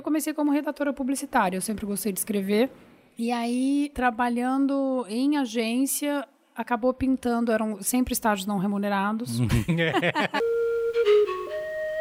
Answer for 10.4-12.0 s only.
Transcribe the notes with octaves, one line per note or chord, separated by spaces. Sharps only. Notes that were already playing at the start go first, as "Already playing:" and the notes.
Already playing: A#4
A#4
G#4
F#4
D#5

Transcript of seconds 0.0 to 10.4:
comecei como redatora publicitária, eu sempre gostei de escrever. E aí, trabalhando em agência, acabou pintando, eram sempre estágios não remunerados.